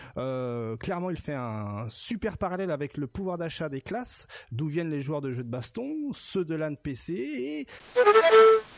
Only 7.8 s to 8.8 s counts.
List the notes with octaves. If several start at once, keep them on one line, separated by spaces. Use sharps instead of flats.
B4
G#4
A4
E5
A4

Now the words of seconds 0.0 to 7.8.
Euh, clairement, il fait un super parallèle avec le pouvoir d'achat des classes, d'où viennent les joueurs de jeux de baston, ceux de LAN PC, et